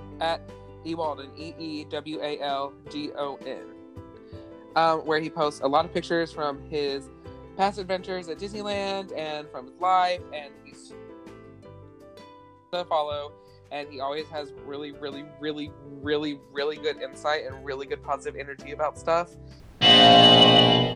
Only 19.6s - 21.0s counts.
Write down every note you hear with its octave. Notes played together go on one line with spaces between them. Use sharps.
A#1 B2 C5 F5 F#7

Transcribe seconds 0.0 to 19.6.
at E Walden, E E W A L D O N, um, where he posts a lot of pictures from his past adventures at Disneyland and from his life, and he's to follow. And he always has really, really, really, really, really good insight and really good positive energy about stuff.